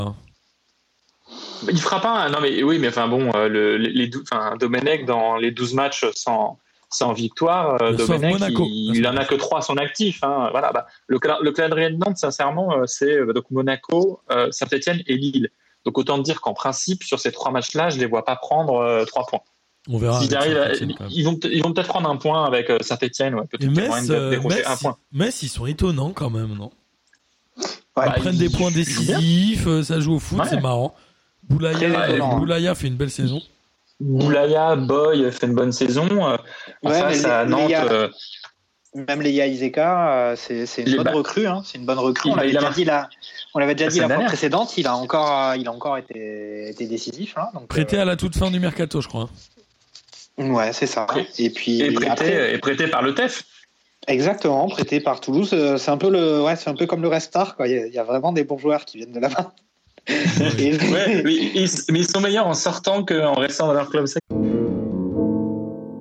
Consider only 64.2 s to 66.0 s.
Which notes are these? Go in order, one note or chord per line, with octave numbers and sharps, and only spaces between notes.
F2 A2 D#3 A3
A#2
F#2
A2
F#2
F2 A2 D#3 A3